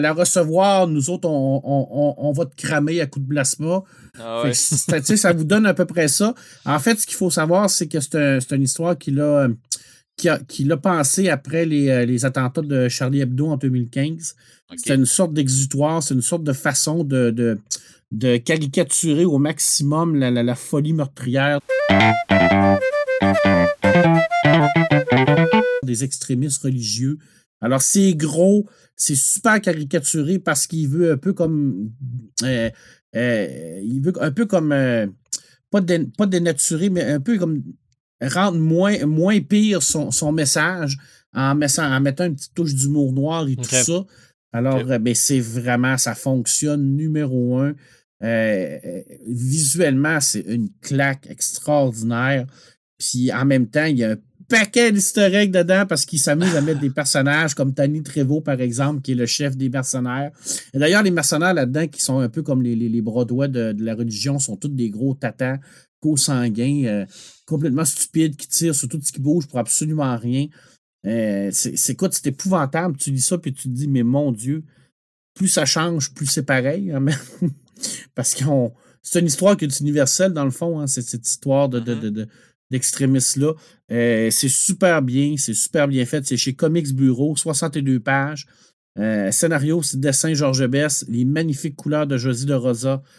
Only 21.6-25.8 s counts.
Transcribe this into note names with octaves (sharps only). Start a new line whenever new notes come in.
C5
D5
G2 E5
A2 F5
G2 E5
F2
G2
D5
C5
D5
C5
G2 D5
E5
D5
G2
F2
G2 C5
F3
E3
E5
F5
D3 E5
E3
D3 F5
E3 E5
D3 C5
B4
B2
C3 G4
D3 B4
E3
A3